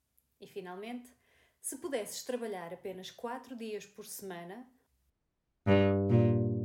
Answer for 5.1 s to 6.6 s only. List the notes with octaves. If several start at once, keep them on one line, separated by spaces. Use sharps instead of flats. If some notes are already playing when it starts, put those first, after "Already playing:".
G2
A#2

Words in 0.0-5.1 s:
E finalmente, se pudesses trabalhar apenas 4 dias por semana,